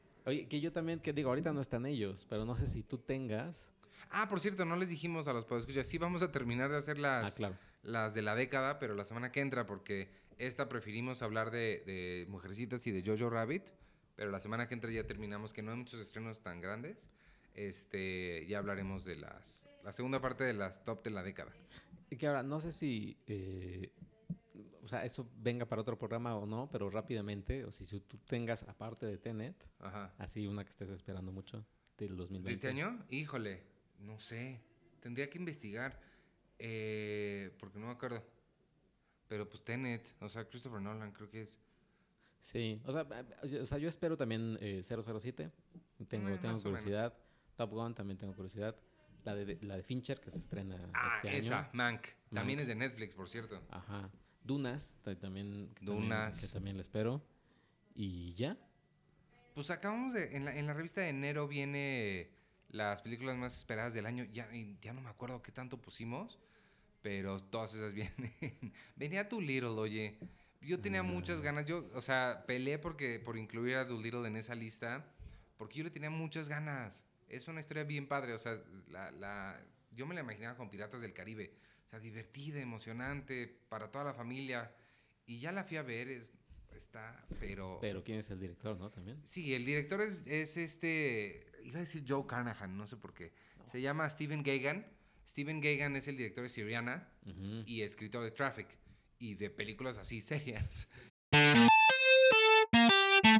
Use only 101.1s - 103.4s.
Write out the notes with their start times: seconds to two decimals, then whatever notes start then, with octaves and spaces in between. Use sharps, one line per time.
101.33 D3
101.54 A#2
101.68 A5
101.90 C5
102.32 A4
102.74 A#3
102.89 G4
103.24 A3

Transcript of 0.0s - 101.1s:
Oye, que yo también, que digo, ahorita no están ellos, pero no sé si tú tengas. Ah, por cierto, no les dijimos a los podescuchas. Sí, vamos a terminar de hacer las, Ah, claro. las de la década, pero la semana que entra, porque esta preferimos hablar de, de Mujercitas y de Jojo Rabbit. Pero la semana que entra ya terminamos, que no hay muchos estrenos tan grandes. Este, ya hablaremos de las la segunda parte de las top de la década. Y que ahora, no sé si, eh, o sea, eso venga para otro programa o no, pero rápidamente, o si, si tú tengas, aparte de Tenet, Ajá. así una que estés esperando mucho del 2020. ¿De este año? Híjole, no sé. Tendría que investigar. eh, porque no me acuerdo. Pero pues Tenet, o sea, Christopher Nolan creo que es. Sí, o sea, eh, o sea yo espero también eh, 007, tengo, Eh, tengo curiosidad. Top Gun también tengo curiosidad. La de, la de Fincher que se estrena Ah, este esa, año. Mank. También es de Netflix, por cierto. Ajá. Dunas, ta- también, que también- Dunas. que también la espero. Y ya. Pues acabamos de. En la, en la revista de enero viene las películas más esperadas del año. Ya, ya no me acuerdo qué tanto pusimos. Pero todas esas vienen. Venía Doolittle, oye. Yo tenía muchas ganas. Yo, o sea, peleé porque, por incluir a Doolittle en esa lista. Porque yo le tenía muchas ganas. Es una historia bien padre. O sea, la, la, yo me la imaginaba con Piratas del Caribe. O sea, divertida, emocionante, para toda la familia. Y ya la fui a ver. Es, está, pero... Pero quién es el director, ¿no? También. Sí, el director es, es este. Iba a decir Joe Carnahan, no sé por qué. Se llama Steven Gagan. Steven Gagan es el director de Syriana Ujú. y escritor de Traffic y de películas así serias.